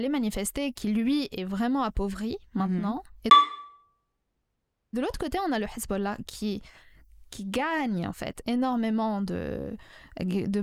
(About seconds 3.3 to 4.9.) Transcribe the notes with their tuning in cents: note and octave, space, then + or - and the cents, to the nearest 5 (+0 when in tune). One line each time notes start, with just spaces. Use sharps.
D6 -30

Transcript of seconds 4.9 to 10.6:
de l'autre côté, on a le Hezbollah qui qui gagne en fait énormément de, de